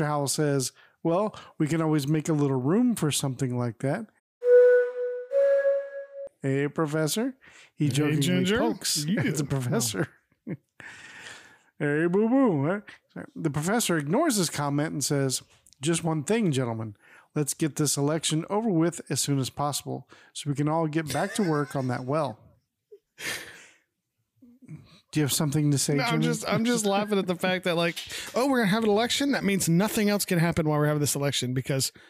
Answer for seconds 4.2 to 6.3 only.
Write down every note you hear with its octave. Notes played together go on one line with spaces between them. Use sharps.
B4
C#5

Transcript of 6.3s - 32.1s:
Hey, Professor. He jokingly Ginger. pokes Yeah. at the professor. hey, boo boo. The professor ignores his comment and says, Just one thing, gentlemen. Let's get this election over with as soon as possible so we can all get back to work on that well. Do you have something to say, No, I'm just I'm just laughing at the fact that like, oh, we're gonna have an election. That means nothing else can happen while we're having this election because